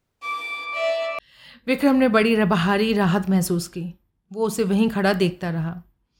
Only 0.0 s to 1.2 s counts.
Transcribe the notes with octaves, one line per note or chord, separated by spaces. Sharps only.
D6
D5 E5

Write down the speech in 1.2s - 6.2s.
विक्रम ने बड़ी रबाहारी राहत महसूस की। वो उसे वहीं खड़ा देखता रहा।